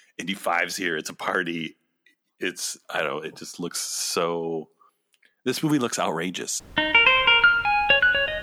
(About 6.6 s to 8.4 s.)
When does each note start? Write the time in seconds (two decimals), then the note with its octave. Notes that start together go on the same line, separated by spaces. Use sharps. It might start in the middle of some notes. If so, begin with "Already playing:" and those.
6.78 D#4
6.95 A#4
7.06 C5
7.27 A#4
7.44 F6
7.65 G#5
7.90 C#5
8.02 F#6
8.15 C#5
8.28 D#5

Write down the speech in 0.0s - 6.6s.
Indy Five's here. It's a party. It's I don't. know, It just looks so. This movie looks outrageous.